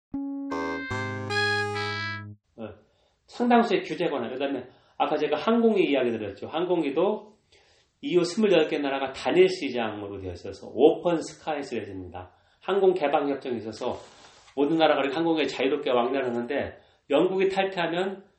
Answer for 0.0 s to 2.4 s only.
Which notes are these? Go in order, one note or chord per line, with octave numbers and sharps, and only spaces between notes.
C#4
E2 C5
G#2 C3
G#4 G#5
E4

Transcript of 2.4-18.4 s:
네. 상당수의 규제권을. 그 다음에 아까 제가 항공기 이야기 드렸죠. 항공기도 EU 28개 나라가 단일 시장으로 되어 있어서 Open Skies regime입니다. 항공 개방 협정이 있어서 모든 나라가 항공에 자유롭게 왕래를 하는데 영국이 탈퇴하면